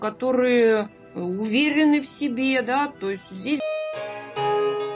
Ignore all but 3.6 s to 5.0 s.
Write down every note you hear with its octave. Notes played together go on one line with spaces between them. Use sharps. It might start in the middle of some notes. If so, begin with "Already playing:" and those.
Already playing: D#5
A#2 G#3 C#4
C#3 E3 G#3 G#4
D#4